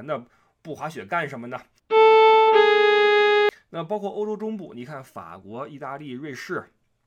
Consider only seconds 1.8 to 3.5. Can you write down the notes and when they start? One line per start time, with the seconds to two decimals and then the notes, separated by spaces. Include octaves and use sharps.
1.92 A4
2.54 G#4